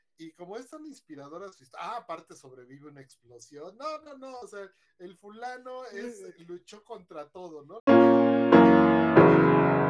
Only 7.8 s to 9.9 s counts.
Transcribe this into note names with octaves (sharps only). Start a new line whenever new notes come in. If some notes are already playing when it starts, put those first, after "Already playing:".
A#2 A#3 C#4
F#2 E3 A#3 C#4
F#1 E2 C#3 F#3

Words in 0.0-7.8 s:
y como es tan inspiradora su historia, ah, aparte sobrevive una explosión. No, no, no, o sea, el fulano es, luchó contra todo, ¿no?